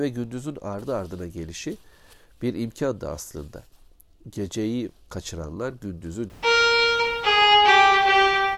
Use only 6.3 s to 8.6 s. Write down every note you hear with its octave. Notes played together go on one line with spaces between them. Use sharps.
A#4
G#4
G4
G4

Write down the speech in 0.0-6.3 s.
ve gündüzün ardı ardına gelişi bir imkan da aslında. Geceyi kaçıranlar gündüzü